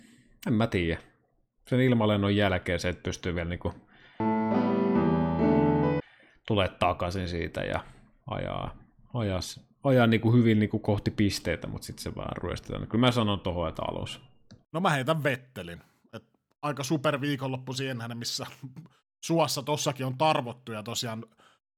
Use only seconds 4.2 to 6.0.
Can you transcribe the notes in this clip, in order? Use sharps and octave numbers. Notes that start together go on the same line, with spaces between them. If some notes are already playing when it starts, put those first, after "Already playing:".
Already playing: A2 A4
G3 B3
E2
D3 A3
B4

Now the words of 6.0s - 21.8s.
tulee takaisin siitä ja ajaa, ajaa, ajaa niin kuin hyvin niin kuin kohti pisteitä, mutta sitten se vaan ryöstetään. Kyllä mä sanon tuohon, että alus. No mä heitän Vettelin. Et aika super viikonloppu siihen, missä suossa tossakin on tarvottu ja tosiaan